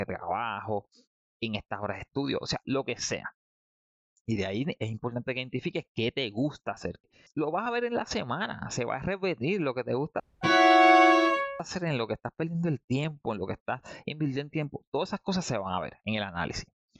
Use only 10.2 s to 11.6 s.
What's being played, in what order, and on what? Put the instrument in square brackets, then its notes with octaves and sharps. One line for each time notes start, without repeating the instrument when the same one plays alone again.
[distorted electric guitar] E4 [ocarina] F4 [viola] C#5 [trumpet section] F#5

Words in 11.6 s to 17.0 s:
hacer, en lo que estás perdiendo el tiempo, en lo que estás invirtiendo tiempo. Todas esas cosas se van a ver en el análisis.